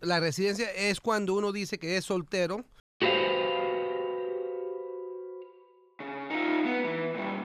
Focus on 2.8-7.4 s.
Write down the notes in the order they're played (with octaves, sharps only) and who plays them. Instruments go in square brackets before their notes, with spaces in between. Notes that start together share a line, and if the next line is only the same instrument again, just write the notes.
[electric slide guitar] F#4 G4 B4 C5 F5
[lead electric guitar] C#3
D#4 F4
B3
E3
A#2 G3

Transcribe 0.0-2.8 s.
La residencia es cuando uno dice que es soltero,